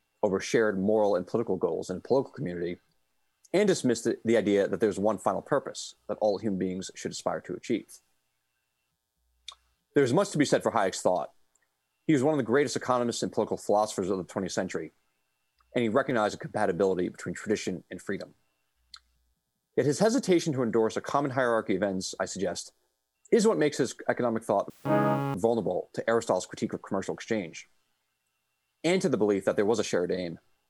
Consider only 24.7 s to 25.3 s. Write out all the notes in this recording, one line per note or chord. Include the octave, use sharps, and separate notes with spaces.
C#3 E3 G#3 D#4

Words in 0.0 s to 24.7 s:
over shared moral and political goals in a political community, and dismissed the, the idea that there's one final purpose that all human beings should aspire to achieve. There's much to be said for Hayek's thought, He was one of the greatest economists and political philosophers of the 20th century, and he recognized a compatibility between tradition and freedom. Yet his hesitation to endorse a common hierarchy of ends, I suggest, is what makes his economic thought